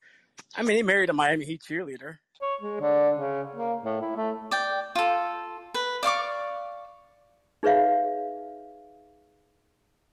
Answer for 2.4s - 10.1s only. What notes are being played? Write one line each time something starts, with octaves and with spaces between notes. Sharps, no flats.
C#5
G#3
D3
C#3
A#3
A2
E4
A3
D5 G5
F4 A4
B4
D5 F5 C#6 D6
D#4 G#4 B4 C#5 E5 F5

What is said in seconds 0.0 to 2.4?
I mean, he married a Miami Heat cheerleader.